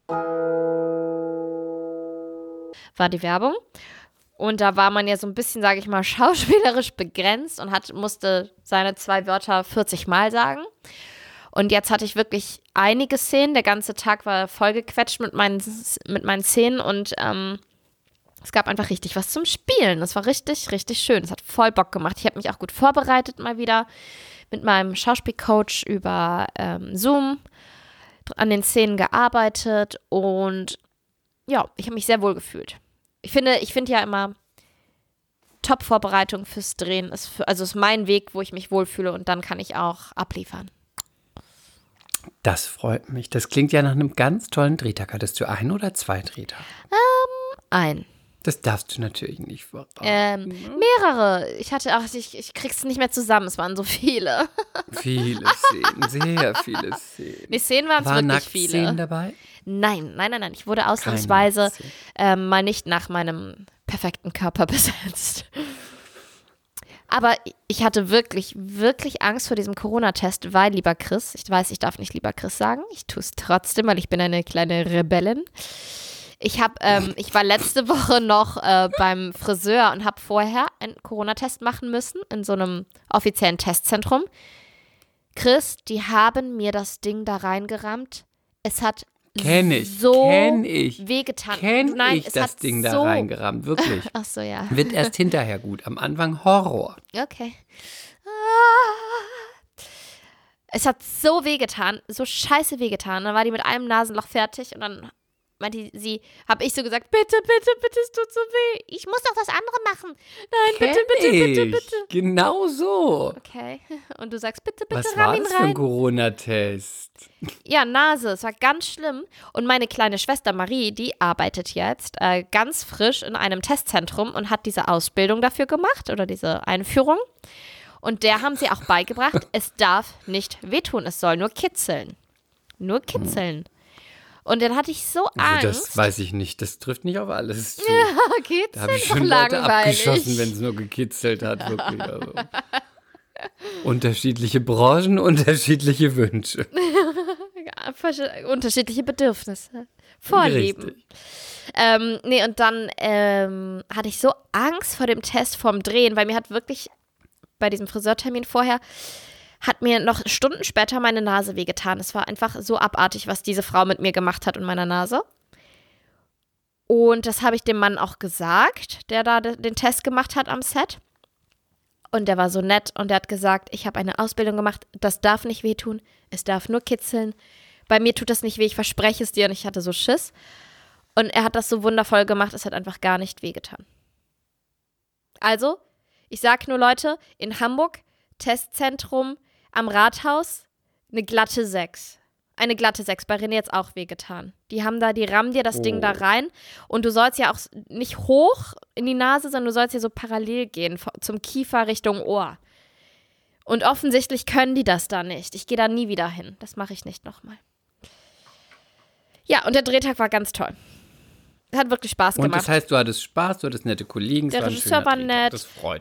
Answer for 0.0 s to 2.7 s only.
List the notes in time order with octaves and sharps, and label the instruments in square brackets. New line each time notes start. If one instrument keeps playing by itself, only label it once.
[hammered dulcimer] E3 G#4 A#4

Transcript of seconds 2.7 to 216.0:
war die Werbung. Und da war man ja so ein bisschen, sage ich mal, schauspielerisch begrenzt und hat, musste seine zwei Wörter 40 Mal sagen. Und jetzt hatte ich wirklich einige Szenen. Der ganze Tag war vollgequetscht mit meinen, mit meinen Szenen und ähm, es gab einfach richtig was zum Spielen. Das war richtig, richtig schön. Es hat voll Bock gemacht. Ich habe mich auch gut vorbereitet mal wieder mit meinem Schauspielcoach über ähm, Zoom an den Szenen gearbeitet und ja, ich habe mich sehr wohl gefühlt. Ich finde, ich finde ja immer Top-Vorbereitung fürs Drehen ist für, also ist mein Weg, wo ich mich wohlfühle und dann kann ich auch abliefern. Das freut mich. Das klingt ja nach einem ganz tollen Drehtag. Hattest du ein oder zwei Drehtage? Ähm, ein. Das darfst du natürlich nicht verraten. Ähm, mehrere. Ich hatte auch, ich, ich krieg's nicht mehr zusammen. Es waren so viele. viele Szenen, sehr viele Szenen. Die Szenen waren War wirklich viele. Szenen dabei? Nein, nein, nein, nein. Ich wurde ausnahmsweise ähm, mal nicht nach meinem perfekten Körper besetzt. Aber ich hatte wirklich, wirklich Angst vor diesem Corona-Test, weil, lieber Chris, ich weiß, ich darf nicht lieber Chris sagen, ich tue es trotzdem, weil ich bin eine kleine Rebellin. Ich habe, ähm, ich war letzte Woche noch äh, beim Friseur und habe vorher einen Corona-Test machen müssen in so einem offiziellen Testzentrum. Chris, die haben mir das Ding da reingerammt. Es hat Kenn ich, so kenn ich, wehgetan. Kenn Nein, ich das Ding so da reingerammt, wirklich. Ach so, ja. Wird erst hinterher gut, am Anfang Horror. Okay. Ah. Es hat so wehgetan, so scheiße wehgetan. Dann war die mit einem Nasenloch fertig und dann meinte sie, habe ich so gesagt, bitte, bitte, bitte, es tut so weh. Ich muss doch das andere machen. Nein, Kenn bitte, bitte, ich. bitte, bitte. Genau so. Okay. Und du sagst, bitte, bitte, Was war das für ein. Corona-Test? Ja, Nase, es war ganz schlimm. Und meine kleine Schwester Marie, die arbeitet jetzt äh, ganz frisch in einem Testzentrum und hat diese Ausbildung dafür gemacht oder diese Einführung. Und der haben sie auch beigebracht, es darf nicht wehtun, es soll nur kitzeln. Nur kitzeln. Und dann hatte ich so Angst. Also das weiß ich nicht, das trifft nicht auf alles zu. kitzeln Da habe ich schon Leute abgeschossen, wenn es nur gekitzelt hat, wirklich. Also. Unterschiedliche Branchen, unterschiedliche Wünsche. Ja, unterschiedliche Bedürfnisse. Vorlieben. Ähm, nee, und dann ähm, hatte ich so Angst vor dem Test vom Drehen, weil mir hat wirklich bei diesem Friseurtermin vorher, hat mir noch Stunden später meine Nase wehgetan. Es war einfach so abartig, was diese Frau mit mir gemacht hat und meiner Nase. Und das habe ich dem Mann auch gesagt, der da de- den Test gemacht hat am Set. Und der war so nett und der hat gesagt, ich habe eine Ausbildung gemacht, das darf nicht wehtun, es darf nur kitzeln. Bei mir tut das nicht weh, ich verspreche es dir und ich hatte so Schiss. Und er hat das so wundervoll gemacht, es hat einfach gar nicht wehgetan. Also, ich sag nur Leute, in Hamburg, Testzentrum am Rathaus, eine glatte 6. Eine glatte 6, bei René jetzt auch wehgetan. Die haben da, die rammen dir das Ding da Oh. rein und du sollst ja auch nicht hoch in die Nase, sondern du sollst ja so parallel gehen, zum Kiefer Richtung Ohr. Und offensichtlich können die das da nicht. Ich gehe da nie wieder hin. Das mache ich nicht nochmal. Ja, und der Drehtag war ganz toll. Hat wirklich Spaß Und gemacht. das heißt, du hattest Spaß, du hattest nette Kollegen, Der Regisseur war nett, Das freut